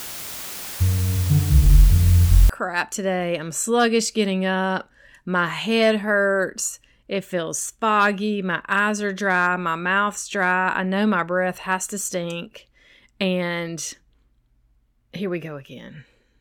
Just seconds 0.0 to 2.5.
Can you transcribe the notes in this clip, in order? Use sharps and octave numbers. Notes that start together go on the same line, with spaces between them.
F#2
D3
C2
F1
F2
F1